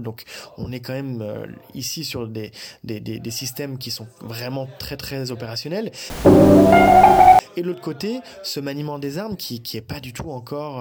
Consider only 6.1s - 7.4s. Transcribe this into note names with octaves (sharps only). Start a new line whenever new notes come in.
G2 D#3 G3 C4 C#5
D5
E5
F5
F#5
G5
F#5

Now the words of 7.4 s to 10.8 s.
Et de l'autre côté, ce maniement des armes qui, qui est pas du tout encore,